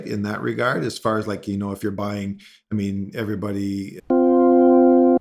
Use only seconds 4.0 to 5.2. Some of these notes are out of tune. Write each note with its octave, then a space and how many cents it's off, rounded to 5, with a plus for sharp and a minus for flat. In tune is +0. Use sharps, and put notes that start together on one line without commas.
C4 -15 F4 +0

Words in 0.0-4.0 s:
In that regard, as far as like you know, if you're buying, I mean, everybody.